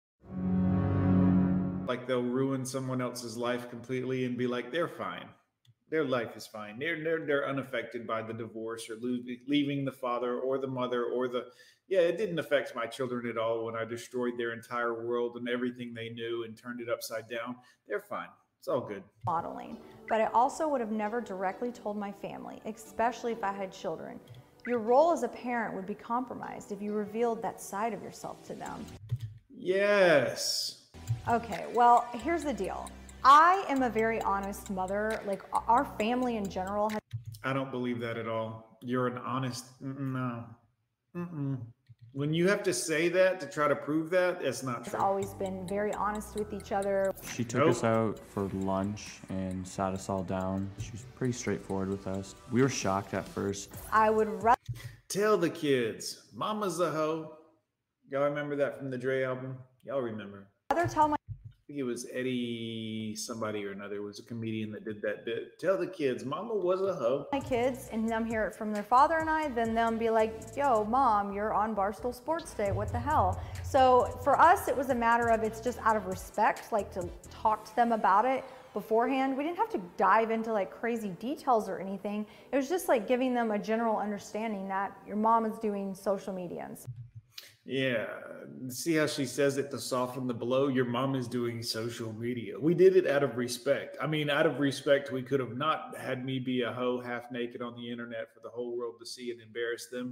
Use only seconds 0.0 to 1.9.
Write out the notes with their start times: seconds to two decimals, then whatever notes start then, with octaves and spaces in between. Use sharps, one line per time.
0.24 G1 E2 C#3 F#3 G3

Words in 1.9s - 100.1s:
Like they'll ruin someone else's life completely and be like, they're fine. Their life is fine. They're, they're, they're unaffected by the divorce or lo- leaving the father or the mother or the, yeah, it didn't affect my children at all when I destroyed their entire world and everything they knew and turned it upside down. They're fine. It's all good. Modeling. But I also would have never directly told my family, especially if I had children. Your role as a parent would be compromised if you revealed that side of yourself to them. Yes. Okay, well, here's the deal. I am a very honest mother. Like, our family in general has. I don't believe that at all. You're an honest. Mm-mm, no. Mm-mm. When you have to say that to try to prove that, it's not true. always been very honest with each other. She took Nope. us out for lunch and sat us all down. She was pretty straightforward with us. We were shocked at first. I would rather Tell the kids, Mama's a hoe. Y'all remember that from the Dre album? Y'all remember? tell my I think it was Eddie somebody or another. Was a comedian that did that bit. Tell the kids, Mama was a hoe. my kids and them hear it from their father and I, then them be like, yo, mom, you're on Barstool Sports Day. What the hell? So for us, it was a matter of it's just out of respect, like to talk to them about it beforehand. We didn't have to dive into like crazy details or anything. It was just like giving them a general understanding that your mom is doing social media and stuff. Yeah. See how she says it to soften the blow? Your mom is doing social media. We did it out of respect. I mean, out of respect, we could have not had me be a hoe half naked on the internet for the whole world to see and embarrass them.